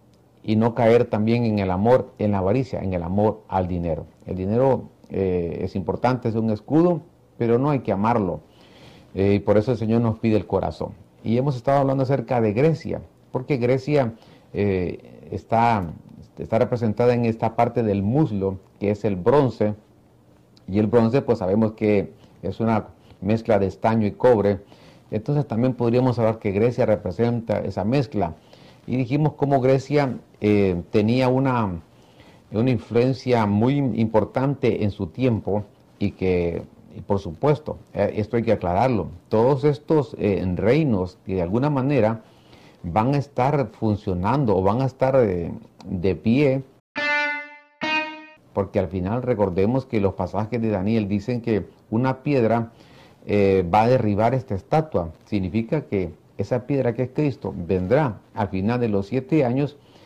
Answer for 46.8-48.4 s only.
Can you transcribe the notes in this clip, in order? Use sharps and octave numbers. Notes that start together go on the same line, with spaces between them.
D4
D#4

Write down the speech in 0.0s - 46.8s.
y no caer también en el amor, en la avaricia, en el amor al dinero. El dinero eh, es importante, es un escudo, pero no hay que amarlo. Eh, y por eso el Señor nos pide el corazón. Y hemos estado hablando acerca de Grecia, porque Grecia eh, está, está representada en esta parte del muslo, que es el bronce. Y el bronce, pues sabemos que es una mezcla de estaño y cobre. Entonces también podríamos hablar que Grecia representa esa mezcla. Y dijimos cómo Grecia tenía una, una influencia muy importante en su tiempo y que, por supuesto, eh, esto hay que aclararlo, todos estos eh, reinos que de alguna manera van a estar funcionando o van a estar eh, de pie,